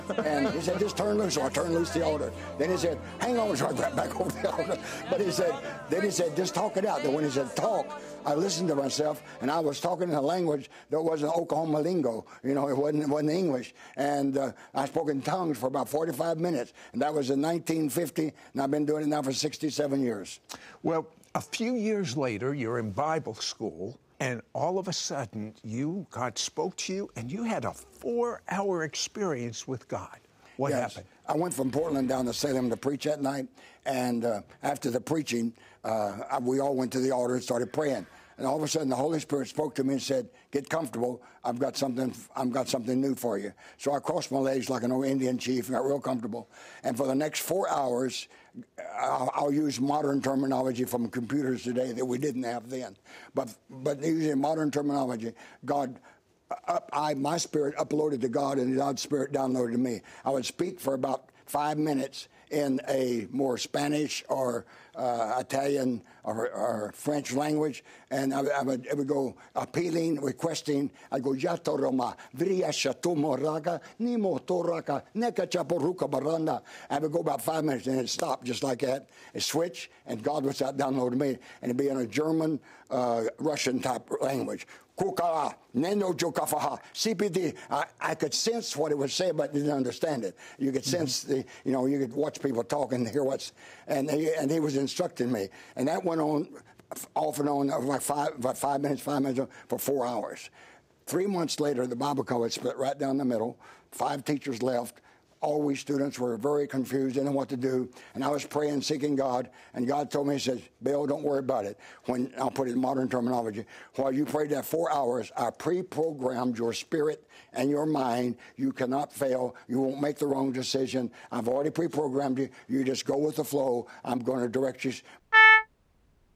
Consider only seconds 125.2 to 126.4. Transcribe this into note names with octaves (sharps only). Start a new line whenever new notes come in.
A4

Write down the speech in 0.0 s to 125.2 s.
And he said, Just turn loose. So I turned loose the altar. Then he said, Hang on. So I got back over the altar. But he said, Then he said, Just talk it out. Then when he said talk, I listened to myself and I was talking in a language that wasn't Oklahoma lingo. You know, it wasn't, it wasn't English. And uh, I spoke in tongues for about 45 minutes. And that was in 1950. And I've been doing it now for 67 years. Well, a few years later, you're in Bible school, and all of a sudden, you God spoke to you, and you had a four-hour experience with God. What Yes. happened? I went from Portland down to Salem to preach that night, and uh, after the preaching, uh, I- we all went to the altar and started praying. And all of a sudden, the Holy Spirit spoke to me and said, "Get comfortable. I've got something. I've got something new for you." So I crossed my legs like an old Indian chief and got real comfortable. And for the next four hours, I'll, I'll use modern terminology from computers today that we didn't have then. But but using modern terminology, God up, I, my spirit uploaded to God and God's spirit downloaded to me. I would speak for about five minutes in a more Spanish or uh, Italian or, or French language, and I, would- I would, it would go appealing, requesting. I'd go Yato Roma, Vria Shatumo Raga, Nimo Toraka, Neka Chaporuka Baranda. I would go about five minutes and it'd stop just like that. It switch, and God would start downloading me, and it'd be in a German, uh, Russian type language. Kukala, Nendo Jokafaha, CPD. I, I could sense what it would say, but didn't understand it. You could mm-hmm. sense the, you know, you could watch people talk and hear what's, and he, and he was instructing me. And that went on off and on, like five, about five minutes, five minutes, for four hours. Three months later, the Bible college split right down the middle. Five teachers left. All we students were very confused, didn't know what to do. And I was praying, seeking God, and God told me, He says, Bill, don't worry about it. When I'll put it in modern terminology, while you prayed that four hours, I pre-programmed your spirit and your mind. You cannot fail. You won't make the wrong decision. I've already pre-programmed you. You just go with the flow. I'm going to direct you.